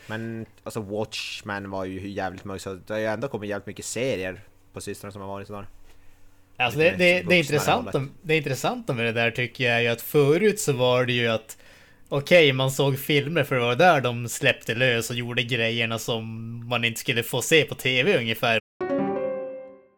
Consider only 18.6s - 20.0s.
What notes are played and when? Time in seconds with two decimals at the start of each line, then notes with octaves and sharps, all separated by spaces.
18.81 F#4
18.89 C#4
18.98 G3
19.07 G4
19.16 C5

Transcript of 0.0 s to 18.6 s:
Men alltså Watchmen var ju jävligt mörk så det har ju ändå kommit jävligt mycket serier på sistone som har varit sådär. Alltså det, det, det, hållet. det intressanta med det där tycker jag är ju att förut så var det ju att Okej, man såg filmer för det var där de släppte lös och gjorde grejerna som man inte skulle få se på TV ungefär.